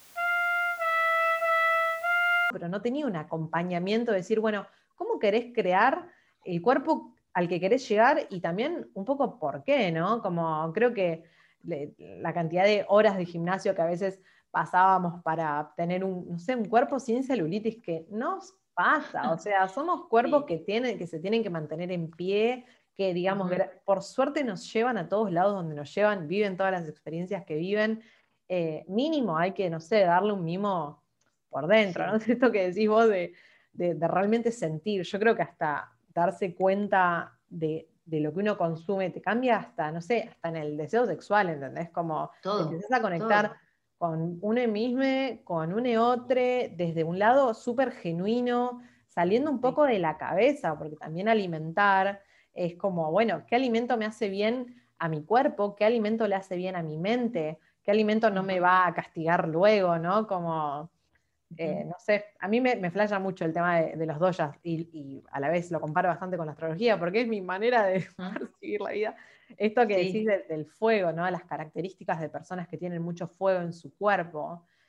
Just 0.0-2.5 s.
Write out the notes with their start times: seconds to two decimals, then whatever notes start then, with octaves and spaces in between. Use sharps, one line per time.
0.17 F5
0.79 E5
1.41 E5
2.03 F5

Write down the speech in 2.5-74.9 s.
pero no tenía un acompañamiento de decir, bueno, ¿cómo querés crear el cuerpo al que querés llegar y también un poco por qué, ¿no? Como creo que la cantidad de horas de gimnasio que a veces pasábamos para tener un, no sé, un cuerpo sin celulitis que nos pasa, o sea, somos cuerpos que, tienen, que se tienen que mantener en pie, que digamos, por suerte nos llevan a todos lados donde nos llevan, viven todas las experiencias que viven, eh, mínimo hay que, no sé, darle un mimo por dentro, ¿no? Esto que decís vos de, realmente sentir, yo creo que hasta darse cuenta de, lo que uno consume te cambia hasta, no sé, hasta en el deseo sexual, ¿entendés? Como todo, empiezas a conectar con un mismo, con un otro, desde un lado súper genuino, saliendo un poco de la cabeza, porque también alimentar es como, bueno, ¿qué alimento me hace bien a mi cuerpo? ¿Qué alimento le hace bien a mi mente? ¿Qué alimento no me va a castigar luego? ¿no? Como, eh, no sé, a mí me, me flasha mucho el tema de, los doyas y, a la vez lo comparo bastante con la astrología porque es mi manera de percibir la vida. Esto que decís del fuego, ¿no? Las características de personas que tienen mucho fuego en su cuerpo.